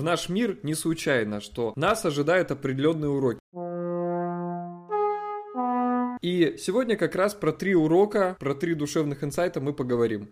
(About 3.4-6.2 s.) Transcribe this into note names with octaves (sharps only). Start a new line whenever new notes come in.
F3
G#4
B3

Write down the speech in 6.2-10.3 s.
И сегодня как раз про три урока, про три душевных инсайта мы поговорим.